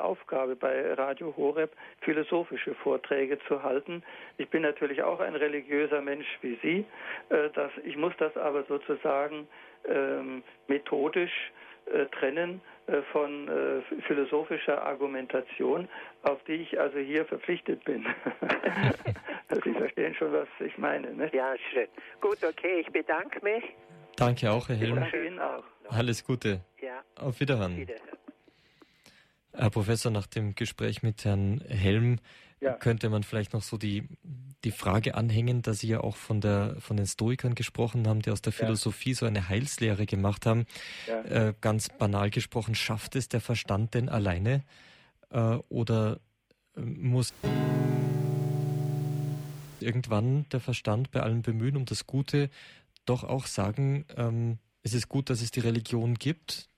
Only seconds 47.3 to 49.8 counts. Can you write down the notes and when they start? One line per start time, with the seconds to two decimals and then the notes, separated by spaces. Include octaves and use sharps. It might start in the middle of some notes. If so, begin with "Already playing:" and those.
47.44 B2 D3 G#3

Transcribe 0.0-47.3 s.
Aufgabe bei Radio Horeb, philosophische Vorträge zu halten. Ich bin natürlich auch ein religiöser Mensch wie Sie. Äh, das, ich muss das aber sozusagen ähm, methodisch trennen äh, von äh, philosophischer Argumentation, auf die ich also hier verpflichtet bin. Sie verstehen schon, was ich meine. Ne? Ja, schön. Gut, okay, ich bedanke mich. Danke auch, Herr Helm. Danke Ihnen auch. Alles Gute. Ja. Auf Wiederhören. Wiederhören. Herr Professor, nach dem Gespräch mit Herrn Helm ja. könnte man vielleicht noch so die, die Frage anhängen, dass Sie ja auch von, der, von den Stoikern gesprochen haben, die aus der Philosophie ja. so eine Heilslehre gemacht haben. Ja. Äh, ganz banal gesprochen, schafft es der Verstand denn alleine? Äh, oder äh, muss